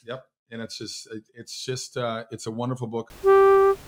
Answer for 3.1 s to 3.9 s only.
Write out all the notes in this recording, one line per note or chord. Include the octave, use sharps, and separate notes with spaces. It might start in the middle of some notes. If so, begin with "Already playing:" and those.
G4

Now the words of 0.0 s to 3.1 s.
Yep. And it's just, it's just, uh, it's a wonderful book.